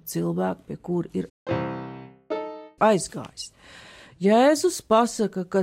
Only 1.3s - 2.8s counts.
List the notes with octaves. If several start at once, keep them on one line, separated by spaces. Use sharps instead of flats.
C2 E3 C5
D#4 A4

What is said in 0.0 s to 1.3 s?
cilvēku, pie kura ir